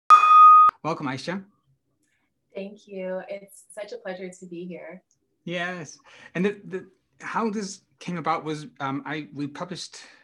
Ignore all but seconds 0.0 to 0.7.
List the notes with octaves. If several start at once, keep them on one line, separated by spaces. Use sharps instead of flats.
D#6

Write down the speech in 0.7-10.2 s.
Welcome, Aisha. Thank you. It's such a pleasure to be here. Yes, and the, the how this came about was um, I we published